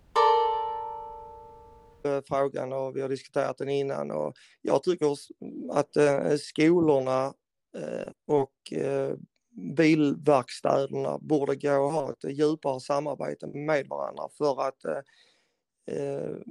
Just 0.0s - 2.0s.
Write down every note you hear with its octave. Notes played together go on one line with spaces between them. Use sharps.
A4 A#4 D5 C6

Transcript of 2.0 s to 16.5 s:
frågan och vi har diskuterat den innan och jag tycker att skolorna Eh, Eh, och eh, bilverkstäderna borde gå och ha ett djupare samarbete med varandra för att eh, eh